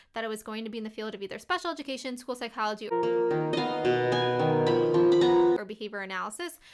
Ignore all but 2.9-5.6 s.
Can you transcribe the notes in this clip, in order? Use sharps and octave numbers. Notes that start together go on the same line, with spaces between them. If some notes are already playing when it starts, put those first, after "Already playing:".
Already playing: F3 A#4
A#3
D#3
B3 D#5 F5
B2
B3 G#5
D#3
F3 B5
F3
B5
B3 A#5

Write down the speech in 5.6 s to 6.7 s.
or behavior analysis.